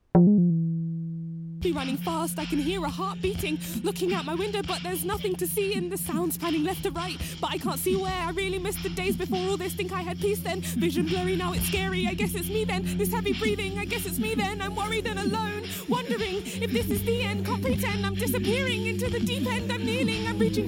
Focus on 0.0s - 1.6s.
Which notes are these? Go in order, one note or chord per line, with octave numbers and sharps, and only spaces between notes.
F3
G#3
F3
E3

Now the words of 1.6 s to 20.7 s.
be running fast, I can hear her heart beating. Looking out my window, but there's nothing to see, and the sounds panning left to right. But I can't see where. I really missed the days before all this. Think I had peace then. Vision blurry, now it's scary. I guess it's me then. This heavy breathing, I guess it's me then. I'm worried and alone, wondering if this is the end. Can't pretend I'm disappearing into the deep end. I'm kneeling, I'm reaching